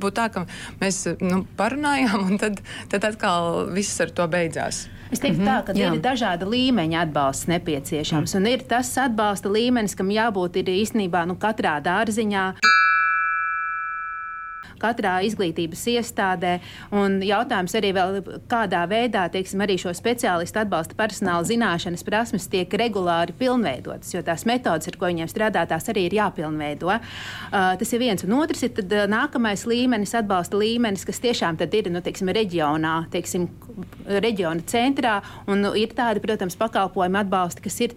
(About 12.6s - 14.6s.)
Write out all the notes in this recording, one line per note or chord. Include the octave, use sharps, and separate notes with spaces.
E6 F#6 G#6 D7 E7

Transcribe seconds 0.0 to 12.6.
būt tā, ka mēs nu, parunājām un tad, tad atkal viss ar to beidzās. Es teiktu, mm -hmm, tā, ka jā. ir dažāda līmeņa atbalsts nepieciešams. Mm. Un ir tas atbalsta līmenis, kam jābūt ir īstenībā nu, katrā dārziņā,